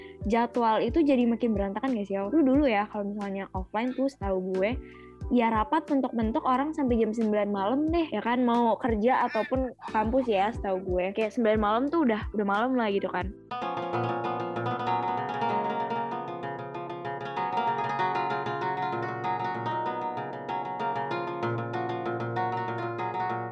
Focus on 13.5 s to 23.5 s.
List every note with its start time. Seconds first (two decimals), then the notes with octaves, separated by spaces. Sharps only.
13.51 B3
13.62 F3 C#4
13.77 F3
13.82 C#4
13.93 A#2 B3
14.03 C#4
14.09 A#2
14.24 F3 B3
14.40 F3
14.56 A#2
14.66 B3
14.71 A#2
14.79 B3
14.86 F#3 C#4
15.02 F#3
15.08 B3
15.17 C#3
15.29 C#4
15.34 C#3
15.41 A#3
15.49 F#3 G#3
15.64 F#3
15.70 A#3
15.80 C#3
15.90 A#3
15.96 C#3
16.11 F3 B3
16.28 F3
16.43 C#3
16.59 C#3
16.74 F3
16.89 F3
17.05 C#3
17.21 C#3 C#4
17.36 F#3 B3
17.52 F#3 A#3
17.67 C#3
17.78 G#4
17.84 C#3
17.89 G#4
17.99 F#3 F#4
18.15 F#3 F4
18.30 C#3 F4
18.46 C#3 F4
18.61 F#3 F#4
18.77 F#3
18.82 F4
18.92 A#2
19.02 F#4
19.08 A#2
19.24 F#3 G#4
19.39 F#3 F#4
19.54 A#2
19.66 D#4
19.71 A#2
19.86 F#3 B3
20.01 F#3
20.17 C#3
20.33 C#3
20.49 F#3 C#4
20.65 F#3
20.79 C#3 A#3
20.96 C#3
21.11 F3 F4
21.27 F3
21.43 A#2
21.58 A#2
21.73 F3 F#4
21.89 F3
22.06 A#2
22.20 A#2
22.36 F#3 F#4
22.52 F#3 F#4
22.68 A#2
22.78 A#2 F4
22.98 F#3 G#4
23.14 F#3
23.20 F#4
23.29 A#2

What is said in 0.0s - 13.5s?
jadwal itu jadi makin berantakan gak sih? Aku dulu ya kalau misalnya offline tuh setahu gue ya rapat mentok-mentok orang sampai jam 9 malam deh ya kan? Mau kerja ataupun kampus ya setahu gue. Kayak 9 malam tuh udah udah malam lah gitu kan.